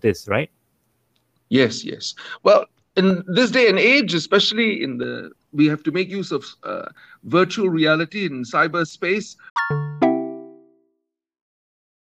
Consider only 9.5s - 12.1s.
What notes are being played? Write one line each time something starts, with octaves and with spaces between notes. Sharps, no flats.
A#5 C#6 F6 A6
D3
C4 E4 G4 E5 F#5 G5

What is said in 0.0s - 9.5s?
this, right? Yes, yes. Well, in this day and age, especially in the, we have to make use of uh, virtual reality in cyberspace